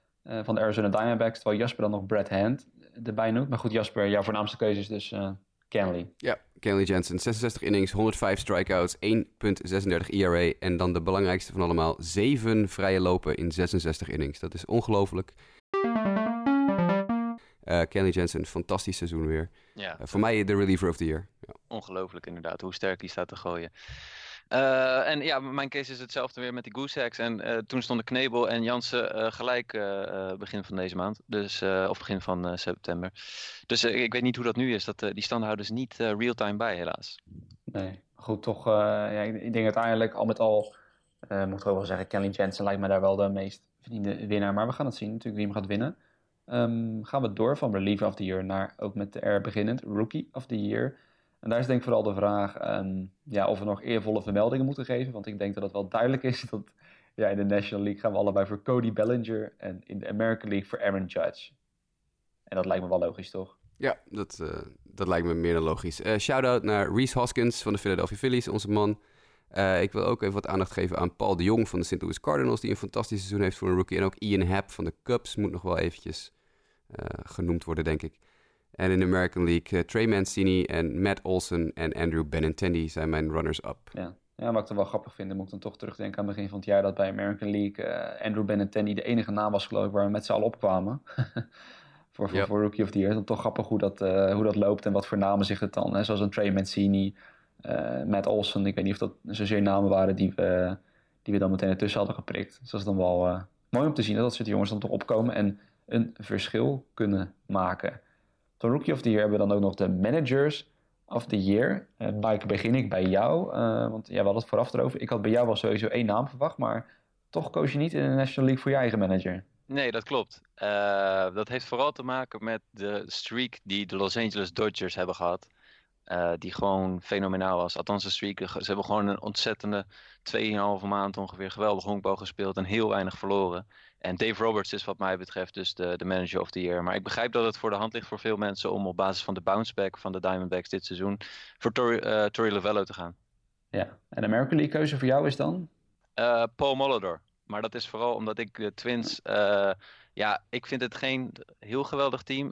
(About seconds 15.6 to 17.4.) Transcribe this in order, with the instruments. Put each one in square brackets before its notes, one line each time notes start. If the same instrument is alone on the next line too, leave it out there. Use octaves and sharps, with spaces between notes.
[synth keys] G4
A#3
A3
G3
A3
A#3
C#4
G3
F3
G3
A#3